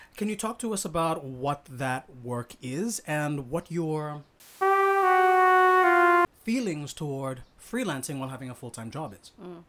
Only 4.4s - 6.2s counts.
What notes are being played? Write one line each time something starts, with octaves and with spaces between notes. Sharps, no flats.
G4
F#4
F4